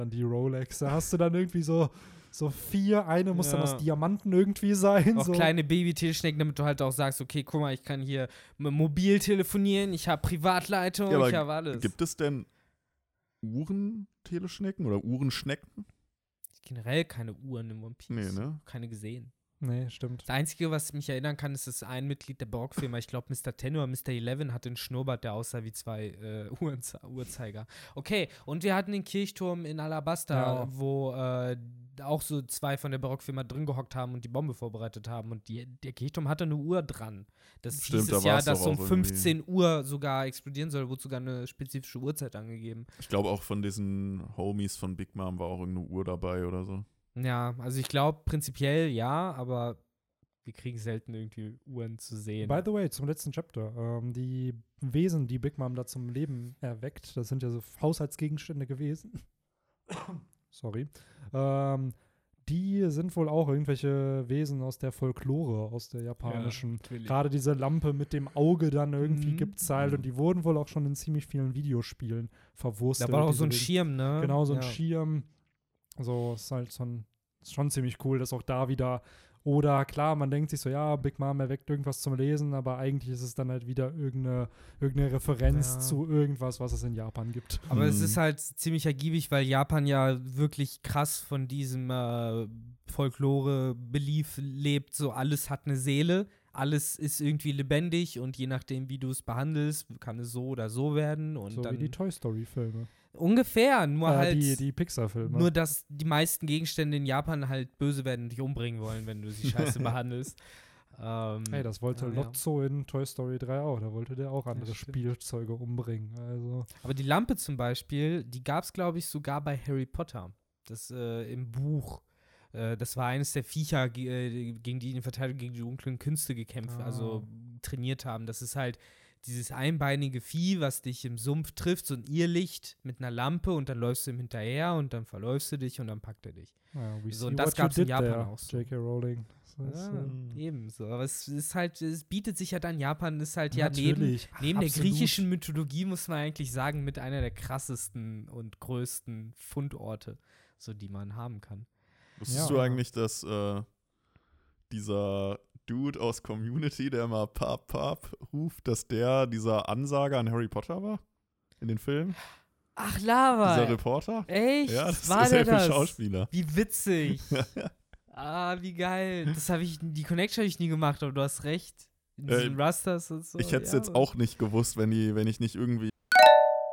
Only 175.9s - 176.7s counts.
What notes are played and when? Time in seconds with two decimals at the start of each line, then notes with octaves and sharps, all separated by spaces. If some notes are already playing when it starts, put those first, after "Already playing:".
176.12 F#6
176.15 F#5
176.19 D#5
176.23 A5
176.26 D5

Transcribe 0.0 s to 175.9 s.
dann die Rolex. Da hast du dann irgendwie so, so vier, eine muss dann Ja. aus Diamanten irgendwie sein. Auch so. kleine Baby-Tischdecken, damit du halt auch sagst, okay, guck mal, ich kann hier mobil telefonieren, ich habe Privatleitung, Ja, ich habe alles. Gibt es denn Uhren-Teleschnecken oder Uhrenschnecken? Generell keine Uhren im One Piece. Nee, ne? Keine gesehen. Nee, stimmt. Das Einzige, was ich mich erinnern kann, ist, dass ein Mitglied der Borg-Firma, ich glaube Mr. Ten oder Mr. Eleven, hatte einen Schnurrbart, der aussah wie zwei äh, Uhrzeiger. Okay, und wir hatten den Kirchturm in Alabasta, Ja. wo äh, auch so zwei von der Borg-Firma drin gehockt haben und die Bombe vorbereitet haben. Und die, der Kirchturm hatte eine Uhr dran. Das Stimmt, hieß da es ja, war's dass so um auch irgendwie. 15 Uhr sogar explodieren soll, wurde sogar eine spezifische Uhrzeit angegeben. Ich glaube auch von diesen Homies von Big Mom war auch irgendeine Uhr dabei oder so. Ja, also ich glaube prinzipiell ja, aber wir kriegen selten irgendwie Uhren zu sehen. By the way, zum letzten Chapter. Ähm, die Wesen, die Big Mom da zum Leben erweckt, das sind ja so Haushaltsgegenstände gewesen. Sorry. Ähm, die sind wohl auch irgendwelche Wesen aus der Folklore, aus der japanischen. natürlich. Gerade diese Lampe mit dem Auge dann irgendwie Mhm. gibt's halt und die wurden wohl auch schon in ziemlich vielen Videospielen verwurstelt. Da war auch so ein Wesen. Schirm, ne? Genau, so ein ja. Schirm. So, ist halt so ein, ist schon ziemlich cool, dass auch da wieder. Oder klar, man denkt sich so, ja, Big Mom erweckt irgendwas zum Lesen, aber eigentlich ist es dann halt wieder irgendeine, irgendeine Referenz Ja. zu irgendwas, was es in Japan gibt. Aber es Mhm. ist halt ziemlich ergiebig, weil Japan ja wirklich krass von diesem äh, Folklore-Belief lebt. So alles hat eine Seele, alles ist irgendwie lebendig und je nachdem, wie du es behandelst, kann es so oder so werden. Und so dann wie die Toy Story-Filme. Ungefähr, nur Äh, halt. die die Pixar-Filme. Nur, dass die meisten Gegenstände in Japan halt böse werden und dich umbringen wollen, wenn du sie scheiße behandelst. Ähm, Hey, das wollte Ah, ja. Lotso in Toy Story 3 auch. Da wollte der auch andere. Spielzeuge umbringen. Also, Aber die Lampe zum Beispiel, die gab es, glaube ich, sogar bei Harry Potter. Das äh, im Buch. Äh, das war eines der Viecher, äh, gegen die in der Verteidigung gegen die dunklen Künste gekämpft, Ah. also trainiert haben. Das ist halt dieses einbeinige Vieh, was dich im Sumpf trifft, so ein Irrlicht mit einer Lampe und dann läufst du ihm hinterher und dann verläufst du dich und dann packt er dich. ja, we So, und das you gab's in Japan there, auch so. J.K. Rowling. Das ist, Ja, äh, ebenso. Aber es ist halt, es bietet sich ja dann, Japan ist halt ja neben, Natürlich, neben der griechischen Mythologie, muss man eigentlich sagen, mit einer der krassesten und größten Fundorte, so die man haben kann. Wusstest Ja. du eigentlich, dass äh, dieser Dude aus Community, der immer Pap Pap ruft, dass der dieser Ansager an Harry Potter war? In den Filmen? Ach, Lava! Dieser Reporter? Echt? Ja, das War ist der das? Schauspieler. Wie witzig. ah, wie geil. Das habe ich, die Connection habe ich nie gemacht, aber du hast recht. In Äh, diesen Rusters und so. Ich hätte es ja, jetzt auch nicht gewusst, wenn die, wenn ich nicht irgendwie,